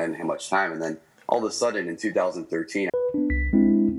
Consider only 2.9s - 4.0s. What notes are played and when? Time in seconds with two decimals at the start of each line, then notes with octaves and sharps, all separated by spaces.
2.94 B4
3.14 B3 D4
3.30 C2 B6
3.53 G#3 C4 D4 E4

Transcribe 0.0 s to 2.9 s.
I didn't have much time. And then all of a sudden, in 2013,